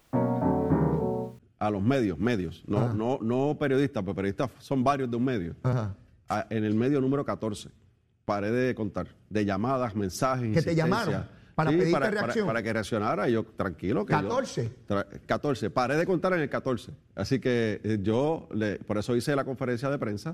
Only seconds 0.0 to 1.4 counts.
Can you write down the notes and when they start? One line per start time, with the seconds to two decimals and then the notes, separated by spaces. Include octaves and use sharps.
0.13 B2 F#3 A#3 C#4
0.41 F2 D3 F#3 A3
0.70 D#2 C#3 E3 G3 A#3
0.98 B2 F#3 A3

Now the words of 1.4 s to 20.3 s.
a los medios, medios, no, Ajá. no, no periodistas, porque periodistas son varios de un medio. Ajá. A- en el medio número 14, paré de contar, de llamadas, mensajes, ¿Que te llamaron? Para pedirte para, reacción. Para, que reaccionara, yo tranquilo. Que yo- 14. Tra- 14, paré de contar en el 14. Así que eh, yo, le- por eso hice la conferencia de prensa.